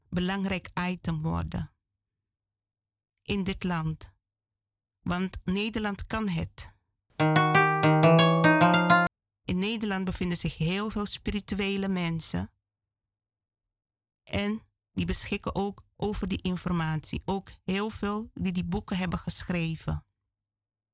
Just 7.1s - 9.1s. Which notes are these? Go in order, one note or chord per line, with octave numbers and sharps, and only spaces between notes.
D#3
F#4
G4
D#3
E3
C#5
D#4
F3
F5
F4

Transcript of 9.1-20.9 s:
In Nederland bevinden zich heel veel spirituele mensen. En die beschikken ook over die informatie. Ook heel veel die die boeken hebben geschreven.